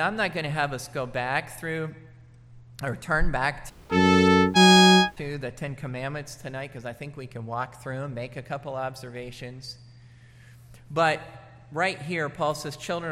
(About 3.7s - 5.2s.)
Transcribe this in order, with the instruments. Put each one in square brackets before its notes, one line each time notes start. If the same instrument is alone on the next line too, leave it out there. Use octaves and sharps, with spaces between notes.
[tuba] F#2 [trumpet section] A4
[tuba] F#3 [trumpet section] D#4 G#5